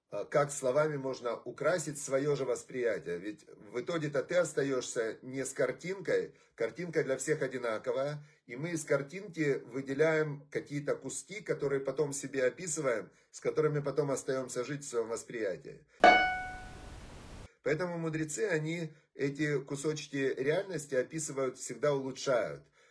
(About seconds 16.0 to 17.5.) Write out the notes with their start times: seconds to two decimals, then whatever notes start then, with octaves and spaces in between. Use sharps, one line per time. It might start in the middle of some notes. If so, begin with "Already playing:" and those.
16.04 F#5